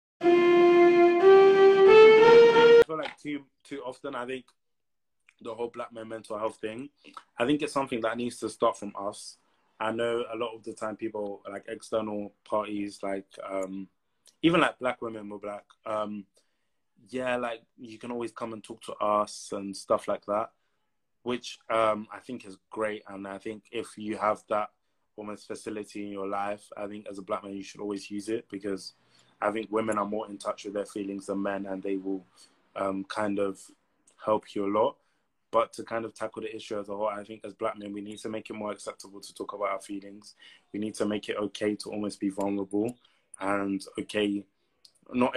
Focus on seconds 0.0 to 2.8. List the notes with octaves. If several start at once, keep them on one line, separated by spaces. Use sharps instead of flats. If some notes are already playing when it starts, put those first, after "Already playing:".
F4
G4
A4
A#4
A#4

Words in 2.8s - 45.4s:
feel like too too often, I think the whole black men mental health thing, I think it's something that needs to start from us. I know a lot of the time people like external parties, like um, even like black women were black. Um, yeah, like you can always come and talk to us and stuff like that, which um, I think is great. And I think if you have that almost facility in your life, I think as a black man, you should always use it because I think women are more in touch with their feelings than men and they will um, kind of help you a lot. But to kind of tackle the issue as a whole, I think as black men, we need to make it more acceptable to talk about our feelings. We need to make it okay to almost be vulnerable and okay, not